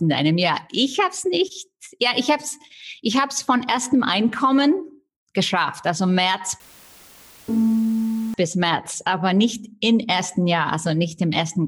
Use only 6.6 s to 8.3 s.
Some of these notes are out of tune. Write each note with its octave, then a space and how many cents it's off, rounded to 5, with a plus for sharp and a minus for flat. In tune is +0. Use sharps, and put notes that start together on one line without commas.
A3 +25